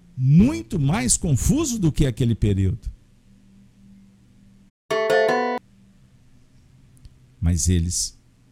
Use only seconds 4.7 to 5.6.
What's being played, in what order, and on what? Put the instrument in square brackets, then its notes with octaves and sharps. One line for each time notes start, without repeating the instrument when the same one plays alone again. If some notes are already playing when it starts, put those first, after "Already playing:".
[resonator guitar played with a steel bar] A3 [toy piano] G4
[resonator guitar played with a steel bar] A3 [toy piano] C5 F5
[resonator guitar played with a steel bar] B3 [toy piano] F#4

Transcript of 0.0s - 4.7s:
muito mais confuso do que aquele período.